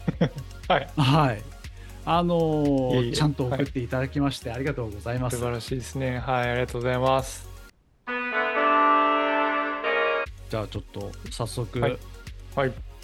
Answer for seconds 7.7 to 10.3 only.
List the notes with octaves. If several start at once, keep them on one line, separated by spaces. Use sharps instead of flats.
B3
D3 A3 B3
C3 A3 D4
A#2 C#3 C#4 A#4 D#5